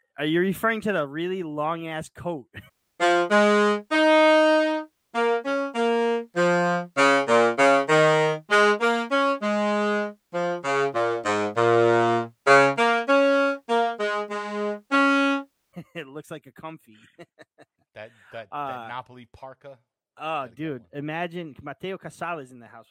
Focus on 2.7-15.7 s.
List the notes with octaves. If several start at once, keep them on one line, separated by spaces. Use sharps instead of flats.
F3
G#3
D#4
A#3
C#4
A#3
F3
C#3
A#2
C#3
D#3
G#3
A#3
C#4
G#3
F3
C#3
A#2
G#2
A#2
C#3
A#3
C#4
A#3
G#3
G#3
C#4